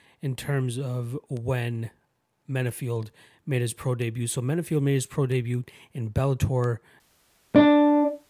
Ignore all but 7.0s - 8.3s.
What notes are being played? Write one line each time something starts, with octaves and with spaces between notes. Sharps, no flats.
D4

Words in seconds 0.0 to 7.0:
in terms of when Menifield made his pro debut. So Menifield made his pro debut in Bellator